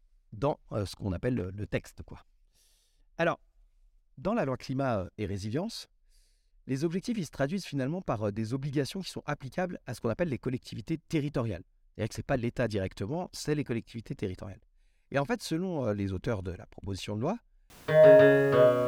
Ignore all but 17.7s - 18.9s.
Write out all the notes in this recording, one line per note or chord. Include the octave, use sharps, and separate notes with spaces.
D#3
C#3
C#3
B2